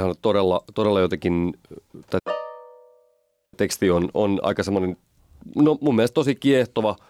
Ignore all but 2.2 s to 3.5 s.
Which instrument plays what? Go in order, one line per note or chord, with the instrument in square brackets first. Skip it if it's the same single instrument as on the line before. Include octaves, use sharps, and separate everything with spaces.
[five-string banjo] B4 D5 D#5 A#5